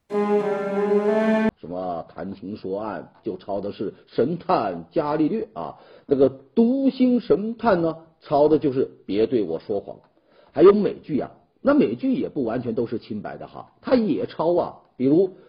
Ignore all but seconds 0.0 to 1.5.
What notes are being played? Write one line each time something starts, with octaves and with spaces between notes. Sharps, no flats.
G#3
G3
G#3
A3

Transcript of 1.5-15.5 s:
什么谈情说爱就抄的是神探伽利略啊，那个读心神探呢，抄的就是别对我说谎。还有美剧啊，那美剧也不完全都是清白的哈，他也抄啊，比如。